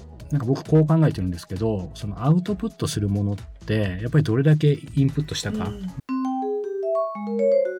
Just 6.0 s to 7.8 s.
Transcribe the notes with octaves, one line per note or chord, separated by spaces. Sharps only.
C4
G5
G#4
G4
E5
C#6
G#3
A#4
C#5
C5
F#4